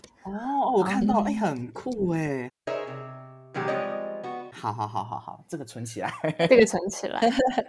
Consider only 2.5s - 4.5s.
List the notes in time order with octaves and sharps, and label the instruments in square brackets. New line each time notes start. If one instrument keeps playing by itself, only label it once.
[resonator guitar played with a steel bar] D#4 G#4 A#4 C5 C#5 E5
C3
B2 D#3 F#3 G#3 G4
F3 G3 G#3 C4 C#5 D#5
B3 F#4